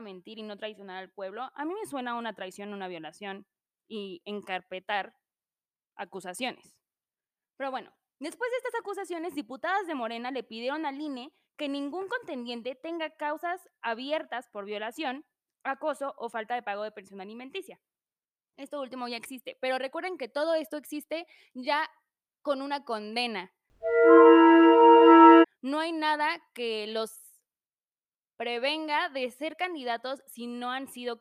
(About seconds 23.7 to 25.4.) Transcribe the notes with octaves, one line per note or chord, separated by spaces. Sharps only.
A#4 E5
E4
C6
E4 A#5
A#4
A#4
E4
E4
A#4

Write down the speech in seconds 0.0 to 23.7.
a mentir y no traicionar al pueblo? A mí me suena una traición, una violación y encarpetar acusaciones. Pero bueno, después de estas acusaciones, diputadas de Morena le pidieron al INE que ningún contendiente tenga causas abiertas por violación, acoso o falta de pago de pensión alimenticia. Esto último ya existe, pero recuerden que todo esto existe ya con una condena.